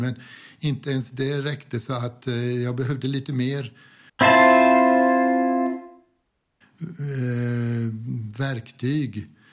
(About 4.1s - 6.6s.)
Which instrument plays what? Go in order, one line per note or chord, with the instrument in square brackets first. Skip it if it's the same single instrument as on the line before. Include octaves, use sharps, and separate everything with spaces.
[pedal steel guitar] C4 E4 F4 C5 A5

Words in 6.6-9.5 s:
eh, verktyg.